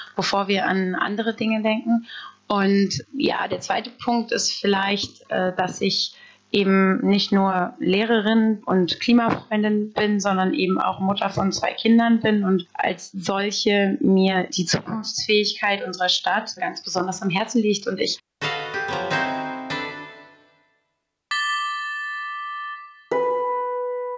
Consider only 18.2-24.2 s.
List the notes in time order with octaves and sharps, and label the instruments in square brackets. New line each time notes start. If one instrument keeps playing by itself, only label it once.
[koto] F#4 A4 B4 D#5 F5 F#5
G4
F3 F#3 B3
C4 D#4 E4 F#4 C5
D4 A4 B4
[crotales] D6 A6 B6 G7
[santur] B4